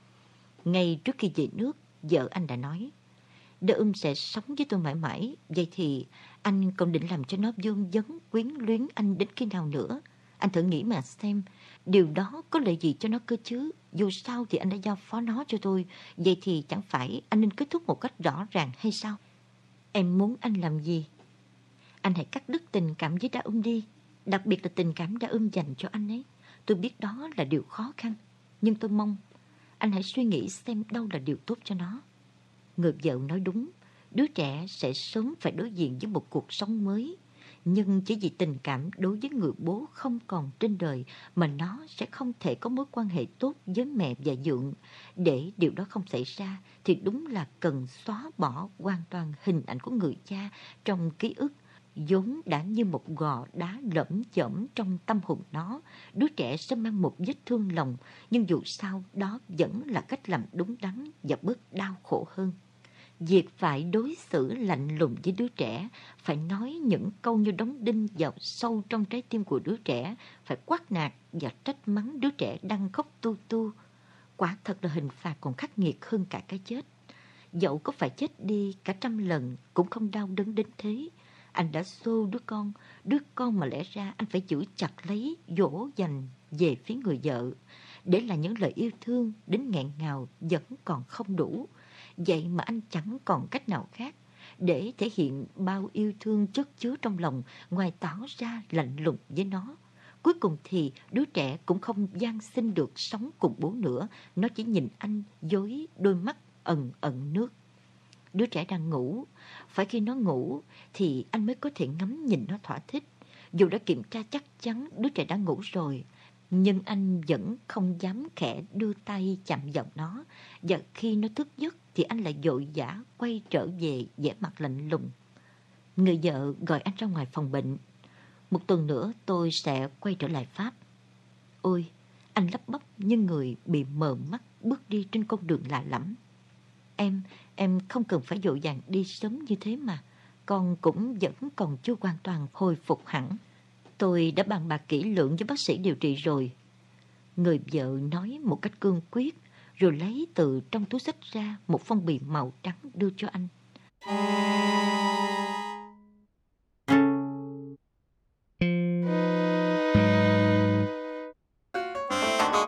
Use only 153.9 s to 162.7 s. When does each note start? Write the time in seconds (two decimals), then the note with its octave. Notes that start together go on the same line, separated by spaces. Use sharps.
154.08 G3 G#3 G#4 A#5 B5
156.88 C#3 C#4 A4
158.61 F3
159.06 D#4 B4
159.94 G#2 F#3
161.74 F4 F#4
161.95 C#5
162.10 G2 C4
162.22 A3 E4
162.39 D2 D3 D#3 F#4
162.52 G#3 A#3 C#6 D#6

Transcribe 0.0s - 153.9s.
Ngay trước khi về nước, vợ anh đã nói, Đỡ ưm sẽ sống với tôi mãi mãi, vậy thì anh còn định làm cho nó vương vấn quyến luyến anh đến khi nào nữa? Anh thử nghĩ mà xem, điều đó có lợi gì cho nó cơ chứ? Dù sao thì anh đã giao phó nó cho tôi, vậy thì chẳng phải anh nên kết thúc một cách rõ ràng hay sao? Em muốn anh làm gì? Anh hãy cắt đứt tình cảm với Đa Um đi, đặc biệt là tình cảm Đa Um dành cho anh ấy. Tôi biết đó là điều khó khăn, nhưng tôi mong anh hãy suy nghĩ xem đâu là điều tốt cho nó. Người vợ nói đúng, đứa trẻ sẽ sớm phải đối diện với một cuộc sống mới. Nhưng chỉ vì tình cảm đối với người bố không còn trên đời mà nó sẽ không thể có mối quan hệ tốt với mẹ và dượng. Để điều đó không xảy ra thì đúng là cần xóa bỏ hoàn toàn hình ảnh của người cha trong ký ức vốn đã như một gò đá lẫm chởm trong tâm hồn nó. Đứa trẻ sẽ mang một vết thương lòng, nhưng dù sao đó vẫn là cách làm đúng đắn và bớt đau khổ hơn. Việc phải đối xử lạnh lùng với đứa trẻ, phải nói những câu như đóng đinh vào sâu trong trái tim của đứa trẻ, phải quát nạt và trách mắng đứa trẻ đang khóc tu tu. Quả thật là hình phạt còn khắc nghiệt hơn cả cái chết. Dẫu có phải chết đi cả trăm lần cũng không đau đớn đến thế. Anh đã xô đứa con, đứa con mà lẽ ra anh phải giữ chặt lấy, dỗ dành về phía người vợ. Để là những lời yêu thương đến nghẹn ngào vẫn còn không đủ. Vậy mà anh chẳng còn cách nào khác để thể hiện bao yêu thương chất chứa trong lòng ngoài tỏ ra lạnh lùng với nó. Cuối cùng thì đứa trẻ cũng không gian sinh được sống cùng bố nữa. Nó chỉ nhìn anh dối đôi mắt ẩn ẩn nước. Đứa trẻ đang ngủ, phải khi nó ngủ thì anh mới có thể ngắm nhìn nó thỏa thích. Dù đã kiểm tra chắc chắn đứa trẻ đã ngủ rồi, nhưng anh vẫn không dám khẽ đưa tay chạm vào nó. Và khi nó thức giấc thì anh lại dội dã quay trở về vẻ mặt lạnh lùng. Người vợ gọi anh ra ngoài phòng bệnh. Một tuần nữa tôi sẽ quay trở lại Pháp. Ôi, anh lắp bắp như người bị mờ mắt bước đi trên con đường lạ lẫm. Em, em không cần phải dội vàng đi sớm như thế mà. Con cũng vẫn còn chưa hoàn toàn hồi phục hẳn. Tôi đã bàn bạc kỹ lưỡng với bác sĩ điều trị rồi. Người vợ nói một cách cương quyết rồi lấy từ trong túi sách ra một phong bì màu trắng đưa cho anh.